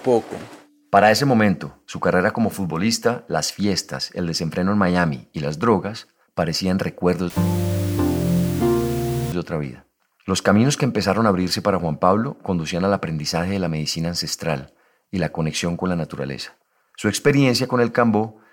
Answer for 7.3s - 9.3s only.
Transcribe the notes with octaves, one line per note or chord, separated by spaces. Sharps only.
G2 F3 D4
F2 C3 F3 D4
D2 C3 A#3 F4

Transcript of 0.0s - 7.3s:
poco. Para ese momento, su carrera como futbolista, las fiestas, el desenfreno en Miami y las drogas parecían recuerdos